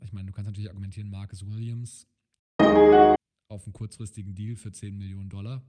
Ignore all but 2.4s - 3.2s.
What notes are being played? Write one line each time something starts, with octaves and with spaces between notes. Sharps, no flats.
D#2 D#3 G#3 D#5
G#4 G#5
F#4 F#5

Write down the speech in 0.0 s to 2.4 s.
Ich meine, du kannst natürlich argumentieren, Marcus Williams